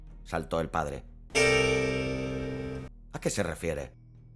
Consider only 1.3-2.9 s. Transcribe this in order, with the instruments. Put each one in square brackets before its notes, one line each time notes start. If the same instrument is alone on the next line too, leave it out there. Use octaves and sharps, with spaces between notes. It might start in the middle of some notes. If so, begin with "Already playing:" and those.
[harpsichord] C2 G4 A4 A#4 A#5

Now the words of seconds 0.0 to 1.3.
saltó el padre.